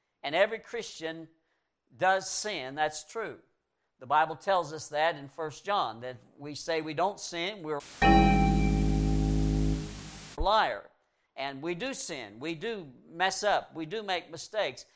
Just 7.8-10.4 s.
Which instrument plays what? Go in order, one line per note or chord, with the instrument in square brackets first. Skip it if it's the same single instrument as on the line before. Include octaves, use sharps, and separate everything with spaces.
[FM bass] G#1 [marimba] G3 C#4 E4 [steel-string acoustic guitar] G5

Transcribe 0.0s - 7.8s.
and every Christian does sin. That's true. The Bible tells us that in 1 John, that we say we don't sin, we're